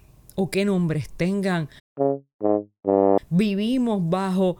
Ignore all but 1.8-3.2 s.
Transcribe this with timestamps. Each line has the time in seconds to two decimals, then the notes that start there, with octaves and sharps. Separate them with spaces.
1.98 C#3
2.42 G#2
2.86 G2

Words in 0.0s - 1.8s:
o qué nombres tengan.